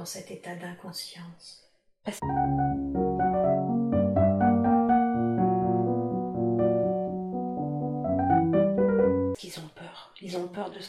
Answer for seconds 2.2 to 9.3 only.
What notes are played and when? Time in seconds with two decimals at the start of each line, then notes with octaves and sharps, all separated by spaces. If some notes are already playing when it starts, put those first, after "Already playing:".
2.22 C#2 A#5
2.29 G5
2.36 F#5
2.44 C#3 G5
2.58 F#5
2.71 C#2
2.95 F#3 A#4
3.19 F#3 F#5
3.33 D5
3.44 C#3 E5
3.68 A#3
3.92 G2 D5
4.16 G2 E5
4.41 A#3 F#5
4.64 A#3 G5
4.89 A#3 F#5
5.14 A#2
5.38 F#3
5.62 A#2
5.86 B3
6.11 F#3
6.34 A#2
6.59 F#3 D5
6.83 F#3
7.07 F#3
7.33 B3
7.57 D3
7.81 B3
8.04 F#2 E5
8.19 G5
8.30 E3 F#5
8.53 G3 D5
8.77 G3 B4
8.88 A#4
8.99 F#2 B4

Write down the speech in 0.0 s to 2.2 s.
cet état d'inconscience? Parce